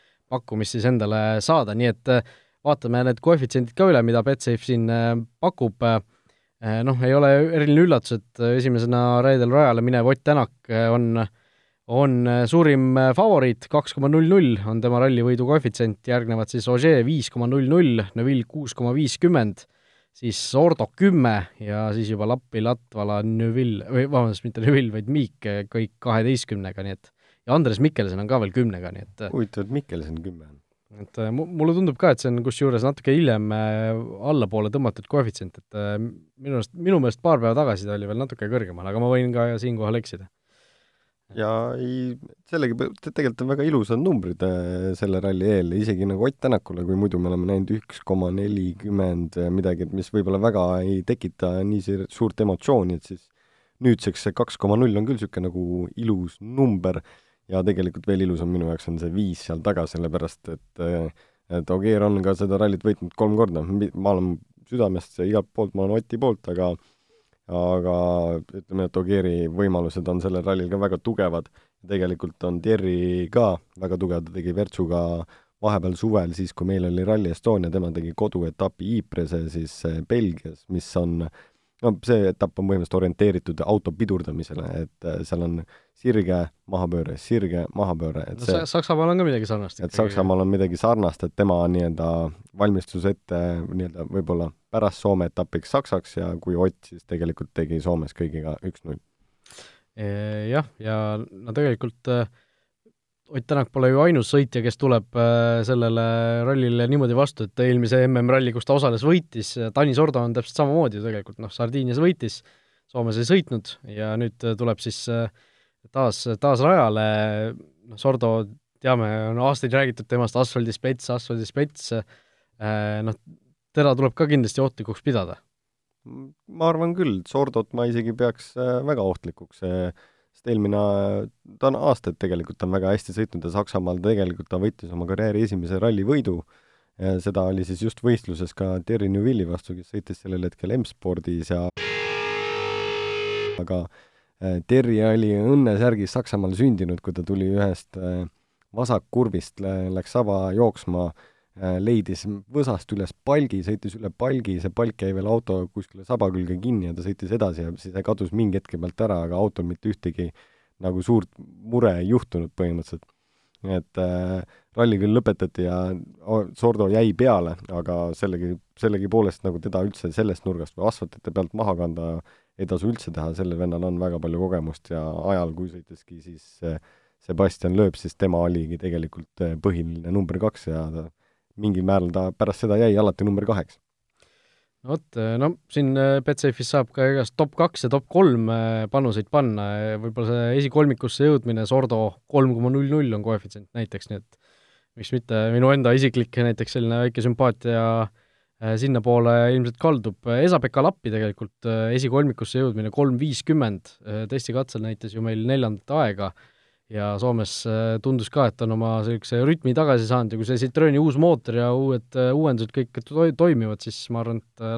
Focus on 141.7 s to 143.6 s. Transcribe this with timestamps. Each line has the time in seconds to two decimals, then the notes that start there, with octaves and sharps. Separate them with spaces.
141.78 G#4 A#4